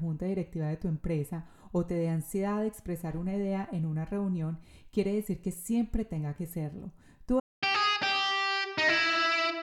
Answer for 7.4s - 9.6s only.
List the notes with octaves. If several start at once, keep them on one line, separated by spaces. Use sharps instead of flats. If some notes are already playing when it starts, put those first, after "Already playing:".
G4
G#4
G4
D#4
E4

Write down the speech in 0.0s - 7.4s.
junta directiva de tu empresa o te dé ansiedad de expresar una idea en una reunión, quiere decir que siempre tenga que serlo. Tú